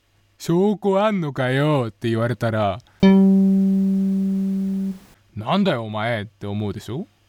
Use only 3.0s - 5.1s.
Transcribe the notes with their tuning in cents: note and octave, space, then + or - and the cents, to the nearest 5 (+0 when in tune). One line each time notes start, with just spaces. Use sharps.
G3 -25